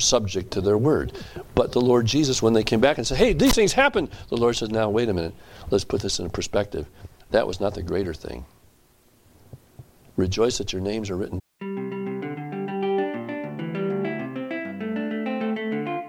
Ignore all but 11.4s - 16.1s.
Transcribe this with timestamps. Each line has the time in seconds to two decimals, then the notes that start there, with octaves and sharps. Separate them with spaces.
11.61 G3
11.77 C3
11.92 G3
12.06 C3
12.22 D3
12.37 D3
12.52 G3
12.68 G3
12.83 G4
12.98 D4
13.14 A#2
13.29 D4
13.44 D2
13.59 E3
13.75 G3
13.90 D2
14.05 E4
14.19 C3
14.36 C4
14.51 E4
14.65 G2
14.80 A3
14.96 D4
15.11 A3
15.26 C4
15.41 A3
15.56 A3
15.72 D3
15.87 F4